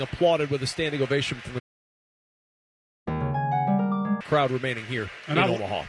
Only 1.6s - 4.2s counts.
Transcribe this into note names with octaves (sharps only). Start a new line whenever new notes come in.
D#2
C#3
G#5
F#5
G3
A#4
D6
G#3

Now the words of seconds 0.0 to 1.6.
applauded with a standing ovation from the